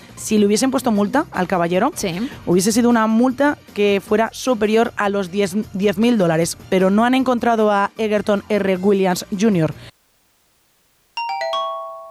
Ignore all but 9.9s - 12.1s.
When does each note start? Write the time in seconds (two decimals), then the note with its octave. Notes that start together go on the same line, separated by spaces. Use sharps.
11.17 A#5
11.29 G5
11.41 E5
11.53 C#6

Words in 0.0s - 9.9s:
Si le hubiesen puesto multa al caballero, hubiese sido una multa que fuera superior a los 10 mil dólares, pero no han encontrado a Egerton R. Williams Jr.